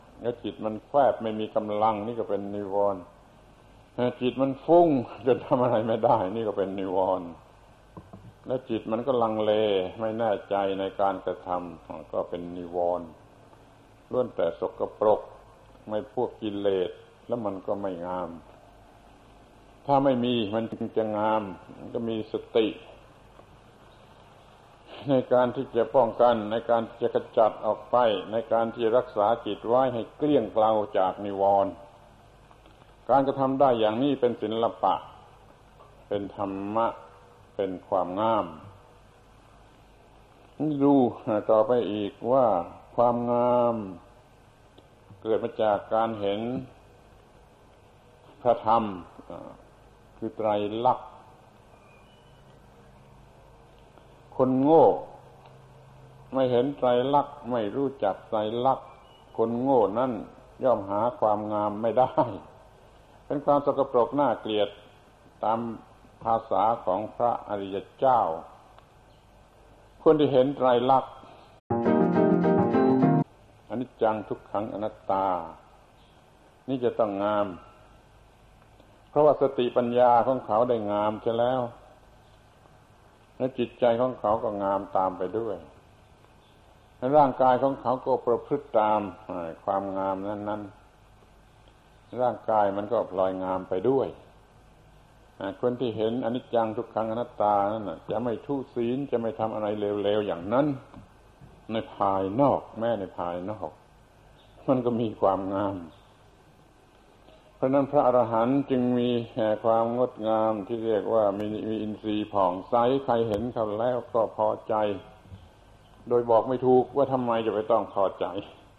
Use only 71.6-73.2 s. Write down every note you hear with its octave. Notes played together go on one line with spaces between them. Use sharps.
A#2
G3 A#3 D#4
F3
A3 D#4 G4
F3
A#3 D#4 G4
A#2
A3 C4 G4
C3
D#3 A#3 F4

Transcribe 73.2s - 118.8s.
อนิจจังทุกขังอนัตตานี่จะต้องงามเพราะว่าสติปัญญาของเขาได้งามจะแล้วและจิตใจของเขาก็งามตามไปด้วยร่างกายของเขาก็ประพฤติตามความงามนั้นๆ ร่างกายมันก็พลอยงามไปด้วยคนที่เห็นอนิจจังทุกขังอนัตตานั้นจะไม่ทุศีลจะไม่ทำอะไรเลวๆอย่างนั้นในภายนอก แม่ในภายนอกมันก็มีความงามเพราะนั้นพระอรหันต์จึงมีแห่ความงดงามที่เรียกว่ามีมีอินทรีย์ผ่องใสใครเห็นเขาแล้วก็พอใจโดยบอกไม่ถูกว่าทำไมจะไปต้องพอใจ